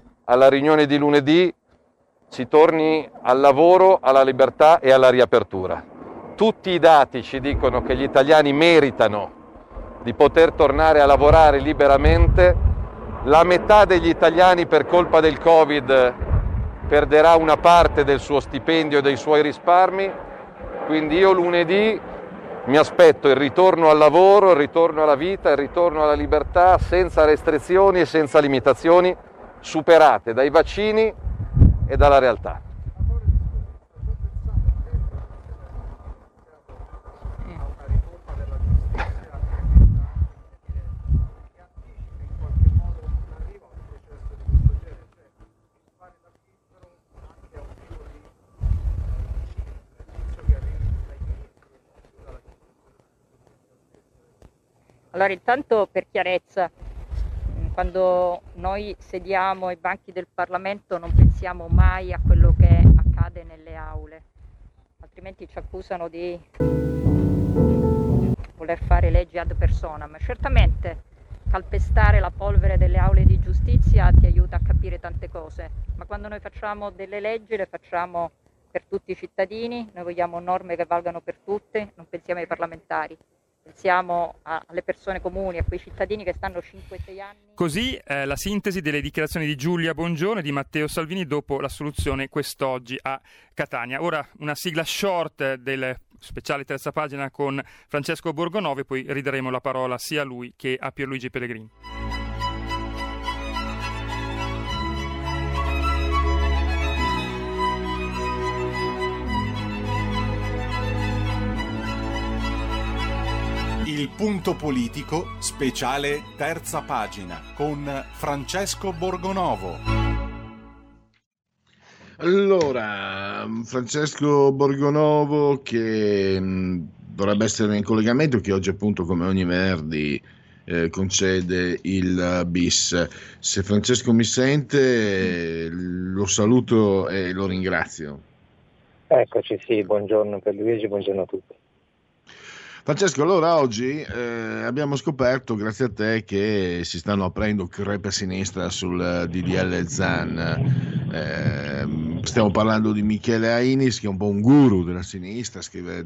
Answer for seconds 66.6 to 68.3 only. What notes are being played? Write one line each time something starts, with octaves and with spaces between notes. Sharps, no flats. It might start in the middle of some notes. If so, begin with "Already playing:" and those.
Already playing: D2 C3 D#3 A4 B4
G#1 F#2 D3
E1 D#2 C#3 F3 A#3 A4 B4
A4
C2 A#2 F#3 A4